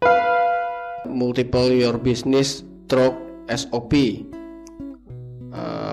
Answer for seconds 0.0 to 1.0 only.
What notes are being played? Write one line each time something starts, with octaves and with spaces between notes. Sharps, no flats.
B4 F5